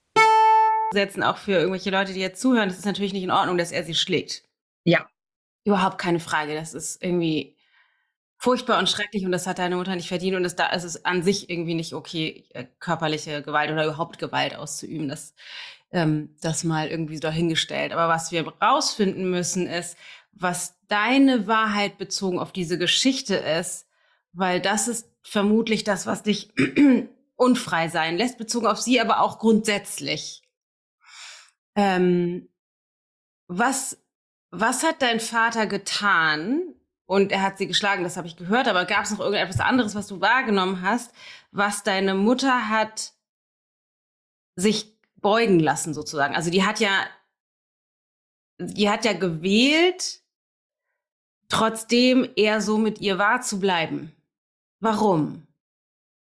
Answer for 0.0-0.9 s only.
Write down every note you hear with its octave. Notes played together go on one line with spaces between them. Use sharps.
A4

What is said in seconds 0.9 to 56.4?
setzen, auch für irgendwelche Leute, die jetzt zuhören, das ist natürlich nicht in Ordnung, dass er sie schlägt. Ja. Überhaupt keine Frage. Das ist irgendwie furchtbar und schrecklich und das hat deine Mutter nicht verdient und das da ist es an sich irgendwie nicht okay, äh, körperliche Gewalt oder überhaupt Gewalt auszuüben. Das ähm, das mal irgendwie dahingestellt. Aber was wir rausfinden müssen, ist, was deine Wahrheit bezogen auf diese Geschichte ist, weil das ist vermutlich das, was dich unfrei sein lässt, bezogen auf sie, aber auch grundsätzlich. Ähm, was, was hat dein Vater getan? Und er hat sie geschlagen, das habe ich gehört, aber gab es noch irgendetwas anderes, was du wahrgenommen hast, was deine Mutter hat sich beugen lassen sozusagen. Also die hat ja, die hat ja gewählt, trotzdem eher so mit ihr wahr zu bleiben. Warum?